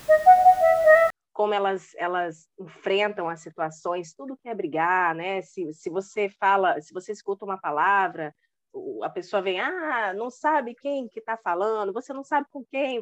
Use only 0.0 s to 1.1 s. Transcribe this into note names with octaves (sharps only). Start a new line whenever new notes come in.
D#5
F#5
F#5
E5
D#5
E5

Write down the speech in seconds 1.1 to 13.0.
como elas, elas enfrentam as situações, tudo quer brigar, né? Se, se você fala, se você escuta uma palavra, a pessoa vem, ah, não sabe quem que está falando, você não sabe com quem